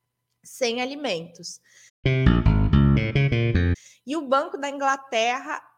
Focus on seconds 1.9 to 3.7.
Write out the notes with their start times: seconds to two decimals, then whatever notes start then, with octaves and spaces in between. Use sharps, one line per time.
2.05 C3
2.26 A#1
2.45 G#1
2.73 C#2
2.96 A2
3.15 C#3
3.32 A#2
3.55 F2